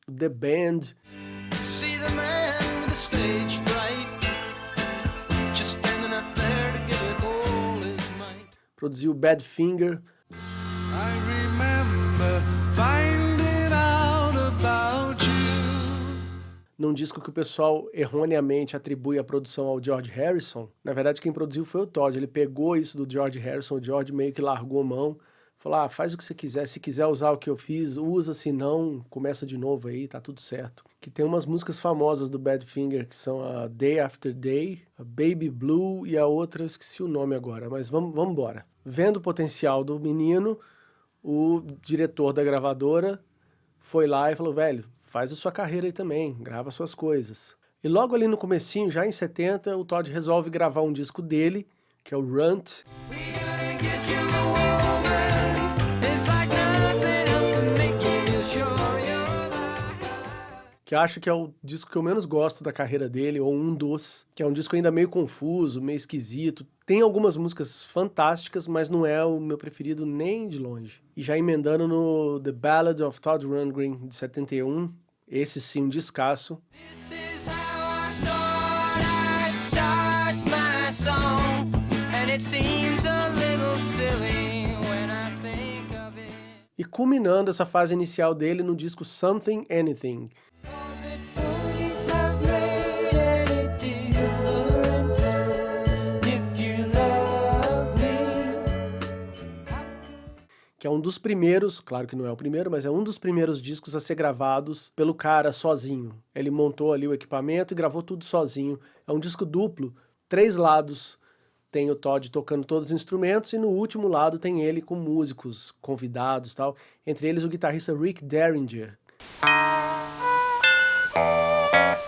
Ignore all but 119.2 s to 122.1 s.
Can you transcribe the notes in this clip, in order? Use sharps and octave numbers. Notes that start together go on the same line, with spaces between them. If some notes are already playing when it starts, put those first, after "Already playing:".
D3 D#4 D#5
B4
C5 A5 F#6
E2 D5
F2 C#4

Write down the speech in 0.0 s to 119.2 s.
The Band. Produziu Badfinger. I num disco que o pessoal erroneamente atribui a produção ao George Harrison. Na verdade, quem produziu foi o Todd. Ele pegou isso do George Harrison, o George meio que largou a mão, falou: ah, faz o que você quiser, se quiser usar o que eu fiz, usa, se não, começa de novo aí, tá tudo certo. Que tem umas músicas famosas do Badfinger, que são a Day After Day, a Baby Blue e a outra, eu esqueci o nome agora, mas vamos embora. Vendo o potencial do menino, o diretor da gravadora foi lá e falou, velho, faz a sua carreira aí também, grava suas coisas. E logo ali no comecinho, já em 70, o Todd resolve gravar um disco dele, que é o Runt. Que acho que é o disco que eu menos gosto da carreira dele, ou um dos, que é um disco ainda meio confuso, meio esquisito. Tem algumas músicas fantásticas, mas não é o meu preferido nem de longe. E já emendando no The Ballad of Todd Rundgren, de 71, esse sim, um descasso. E culminando essa fase inicial dele no disco Something Anything, que é um dos primeiros, claro que não é o primeiro, mas é um dos primeiros discos a ser gravados pelo cara sozinho. Ele montou ali o equipamento e gravou tudo sozinho. É um disco duplo, três lados. Tem o Todd tocando todos os instrumentos e no último lado tem ele com músicos convidados, tal. Entre eles o guitarrista Rick Derringer,